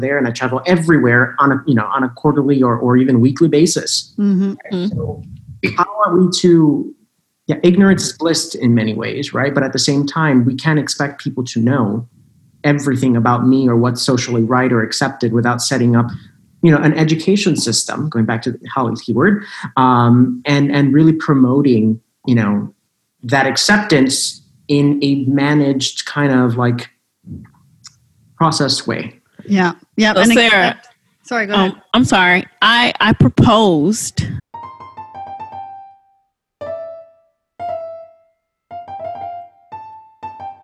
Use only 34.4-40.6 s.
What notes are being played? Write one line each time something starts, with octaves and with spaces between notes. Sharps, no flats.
A#5
C6
C6
A5
G5
G5
A5
G5
D5
E5
F5
E5
F5
G5
E5
F5
G5
F5
A5
A5
G5